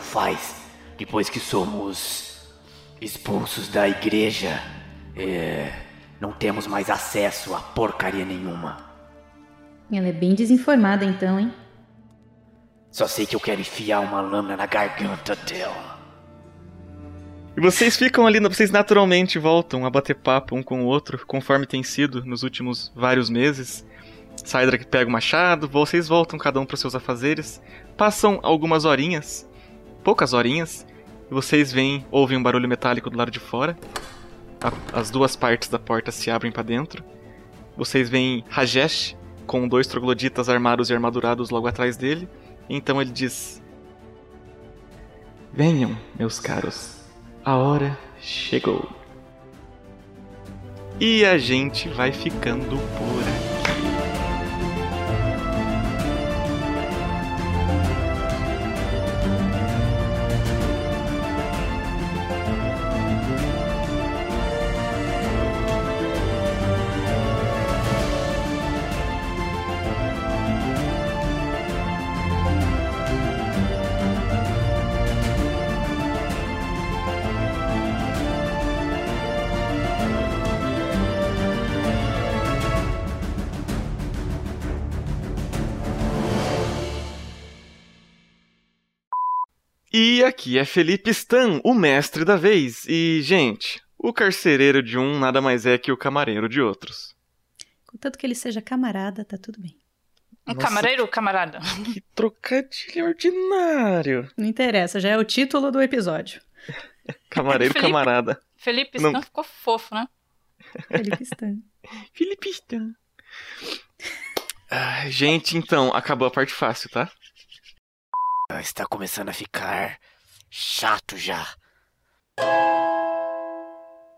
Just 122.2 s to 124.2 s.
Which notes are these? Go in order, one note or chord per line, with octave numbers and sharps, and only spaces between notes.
E4 C5 G#5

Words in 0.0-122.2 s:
faz depois que somos expulsos da igreja. É, não temos mais acesso a porcaria nenhuma. Ela é bem desinformada então, hein? Só sei que eu quero enfiar uma lâmina na garganta dela. E vocês ficam ali, vocês naturalmente voltam a bater papo um com o outro, conforme tem sido nos últimos vários meses. Cydrak pega o machado, vocês voltam cada um para seus afazeres. Passam algumas horinhas, poucas horinhas, e vocês veem, ouvem um barulho metálico do lado de fora. A, as duas partes da porta se abrem para dentro. Vocês veem Rajesh com dois trogloditas armados e armadurados logo atrás dele. Então ele diz: Venham, meus caros, a hora chegou. E a gente vai ficando por aqui. E aqui é Felipe Stan, o mestre da vez. E, gente, o carcereiro de um nada mais é que o camareiro de outros. Contanto que ele seja camarada, tá tudo bem. Um Nossa, camareiro ou camarada? Que trocadilho ordinário. Não interessa, já é o título do episódio. Camareiro Felipe, camarada. Felipe Stan Não. ficou fofo, né? Felipe Stan. Felipe Stan. Ah, gente, então, acabou a parte fácil, tá? Está começando a ficar chato já.